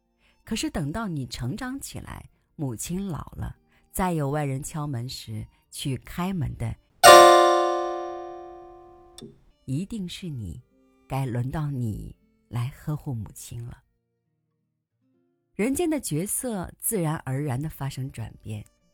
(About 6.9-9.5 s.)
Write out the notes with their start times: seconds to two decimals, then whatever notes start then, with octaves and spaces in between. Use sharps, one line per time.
7.04 F4 C5 D5 D#5 F5 F#5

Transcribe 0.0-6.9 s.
可是等到你成长起来，母亲老了，再有外人敲门时，去开门的